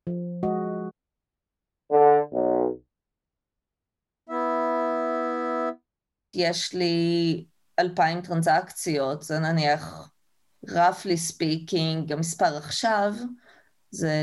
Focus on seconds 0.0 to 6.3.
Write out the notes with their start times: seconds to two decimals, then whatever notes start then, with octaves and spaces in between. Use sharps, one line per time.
0.07 F3
0.43 G#3 F#4 D#5
1.91 D3
2.32 B1
4.29 B3 E4 E5